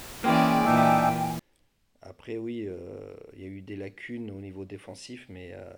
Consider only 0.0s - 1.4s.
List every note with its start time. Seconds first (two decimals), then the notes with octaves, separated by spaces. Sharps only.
0.24 E3 G#3 A#3 C#4 G#4 D5 G5 G#5
0.65 A#2 E3 D4 D#4 E5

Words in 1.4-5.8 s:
après oui, il y a eu des lacunes au niveau défensif, mais